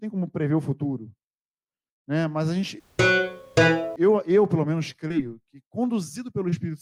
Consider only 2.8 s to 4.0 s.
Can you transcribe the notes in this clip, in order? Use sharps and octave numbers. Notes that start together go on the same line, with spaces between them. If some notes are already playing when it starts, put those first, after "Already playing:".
F#3
E3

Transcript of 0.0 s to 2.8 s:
tem como prever o futuro. Né? Mas a gente,